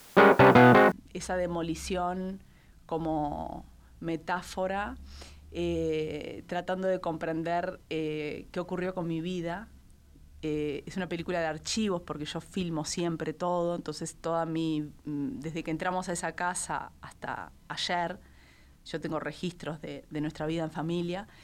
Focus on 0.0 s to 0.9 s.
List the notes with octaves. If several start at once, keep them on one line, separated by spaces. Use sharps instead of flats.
G3 G#3 C#4 A#4 D#5 F#5
C3 G3 C#4 B4 A5
B2 B3 E4 B4 F5
G#3 C4 F#4